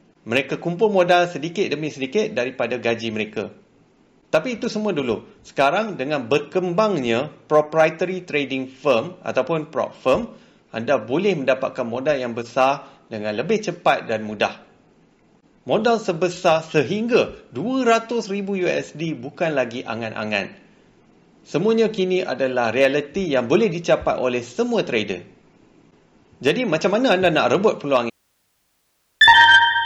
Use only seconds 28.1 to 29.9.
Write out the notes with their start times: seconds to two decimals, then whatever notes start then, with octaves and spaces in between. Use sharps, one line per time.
29.21 A6
29.28 A#5
29.34 G6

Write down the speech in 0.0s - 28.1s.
mereka kumpul modal sedikit demi sedikit daripada gaji mereka. Tapi itu semua dulu. Sekarang dengan berkembangnya proprietary trading firm ataupun prop firm, anda boleh mendapatkan modal yang besar dengan lebih cepat dan mudah. Modal sebesar sehingga 200,000 USD bukan lagi angan-angan. Semuanya kini adalah realiti yang boleh dicapai oleh semua trader. Jadi macam mana anda nak rebut peluang